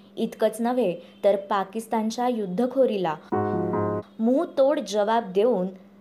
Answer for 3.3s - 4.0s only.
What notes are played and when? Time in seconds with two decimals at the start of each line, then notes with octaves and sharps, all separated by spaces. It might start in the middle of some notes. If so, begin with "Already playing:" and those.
3.32 G#2 F#4
3.53 F3
3.73 G#2